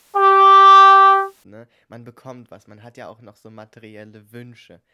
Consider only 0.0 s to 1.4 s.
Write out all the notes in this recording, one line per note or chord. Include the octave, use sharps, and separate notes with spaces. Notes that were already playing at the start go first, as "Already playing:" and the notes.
G4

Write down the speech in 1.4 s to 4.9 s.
ne? Man bekommt was, man hat ja auch noch so materielle Wünsche.